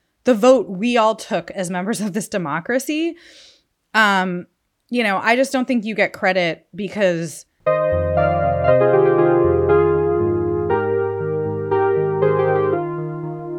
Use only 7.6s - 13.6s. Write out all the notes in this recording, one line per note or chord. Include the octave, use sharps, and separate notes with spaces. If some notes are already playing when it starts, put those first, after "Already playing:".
D#3 C5 D#5
F2
D#3 D5 F5
C3
F5
C3 C5 D#5
F4 G#4
D#3 G4
G4
D#3 F4 G#4
F2
D#3 F4 G#4
D#3
G#2
G#2
G#2 G4 A#4
G#2
D#3
G#2
G#2 G4 A#4
D#3
D#3 G#4 C5
G4
D#3
G4
D#3 F4
D#3
D#3